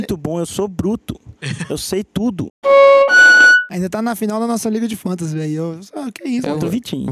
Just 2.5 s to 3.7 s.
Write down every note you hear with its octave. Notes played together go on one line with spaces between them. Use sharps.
C#5
F#6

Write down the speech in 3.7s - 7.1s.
Ainda tá na final da nossa Liga de Fantasy, velho. Ah, que isso, eu vou, Vitinho.